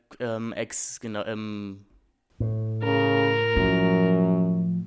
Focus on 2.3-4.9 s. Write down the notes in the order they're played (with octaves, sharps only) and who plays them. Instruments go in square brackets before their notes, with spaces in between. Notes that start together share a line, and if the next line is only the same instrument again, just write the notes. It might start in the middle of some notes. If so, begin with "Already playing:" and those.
[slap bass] A2
[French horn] C#3 [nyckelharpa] A#4
[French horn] F#2 [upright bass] F3